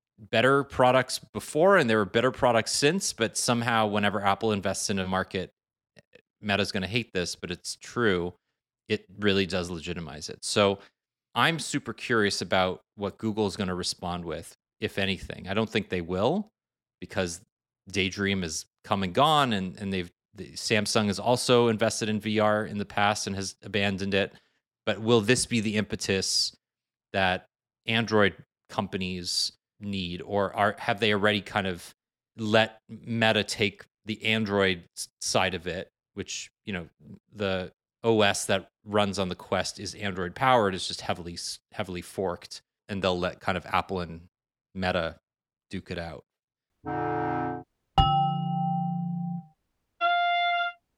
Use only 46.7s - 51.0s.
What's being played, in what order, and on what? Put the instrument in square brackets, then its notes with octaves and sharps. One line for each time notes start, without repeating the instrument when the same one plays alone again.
[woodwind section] F2 A#2 D3 C4 D#4
[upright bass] D3 F3 [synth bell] G5
[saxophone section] F5